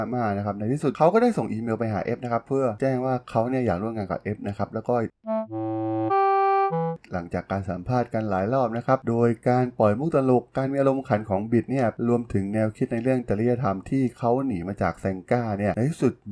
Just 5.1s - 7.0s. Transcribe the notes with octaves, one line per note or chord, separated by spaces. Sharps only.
A3
A2
G4
E3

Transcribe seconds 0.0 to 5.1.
มากๆนะครับ ในที่สุดเขาก็ได้ส่งอีเมลไปหา F นะครับเพื่อแจ้งว่าเขาเนี่ยอยากร่วมงานกับ F นะครับ แล้วก็